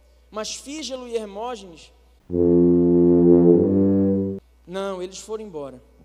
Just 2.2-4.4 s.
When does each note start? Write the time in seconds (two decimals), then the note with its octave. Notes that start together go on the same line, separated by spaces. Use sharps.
2.32 F2
3.54 G2